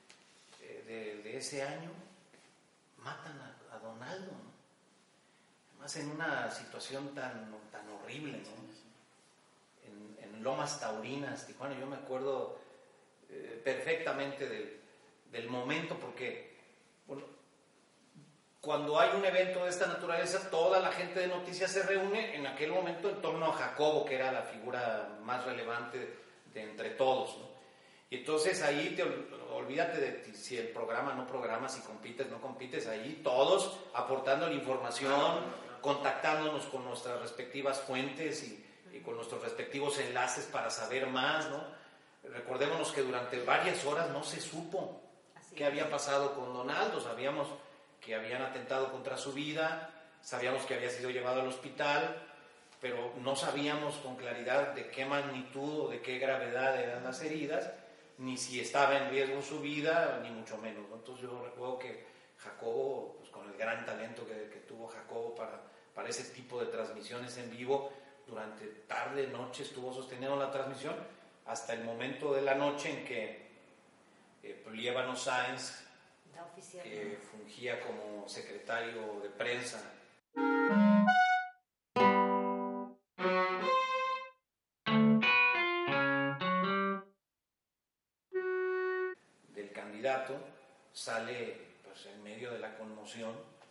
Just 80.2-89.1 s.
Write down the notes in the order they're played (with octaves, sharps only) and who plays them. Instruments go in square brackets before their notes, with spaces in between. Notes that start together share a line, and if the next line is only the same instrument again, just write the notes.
[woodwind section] C#4 D#4 G#4 A#4
F#3 G#3
F#5
[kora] G3 B3
[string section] F#3
C5
[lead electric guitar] D2 A3
F#4 B4
F4
C#3 C#4
F#3
G3
[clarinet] F#4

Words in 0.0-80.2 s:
eh, de, de ese año, matan a, a Donaldo, ¿no? Además en una situación tan, tan horrible, ¿no? en, en Lomas Taurinas, Tijuana. Yo me acuerdo eh, perfectamente del, del momento porque cuando hay un evento de esta naturaleza, toda la gente de noticias se reúne en aquel momento en torno a Jacobo, que era la figura más relevante de, entre todos. ¿no? Y entonces ahí te ol- olvídate de si el programa no programa, si compites, no compites, ahí todos aportando la información, contactándonos con nuestras respectivas fuentes y, y con nuestros respectivos enlaces para saber más, ¿no? Recordémonos que durante varias horas no se supo Así qué había pasado con Donaldo, sabíamos que habían atentado contra su vida, sabíamos que había sido llevado al hospital, pero no sabíamos con claridad de qué magnitud o de qué gravedad eran las heridas, ni si estaba en riesgo su vida, ni mucho menos. ¿no? Entonces yo recuerdo que Jacobo, pues con el gran talento que, que tuvo Jacobo para, para ese tipo de transmisiones en vivo, durante tarde, noche estuvo sosteniendo la transmisión hasta el momento de la noche en que eh, Sáenz, que fungía como secretario de prensa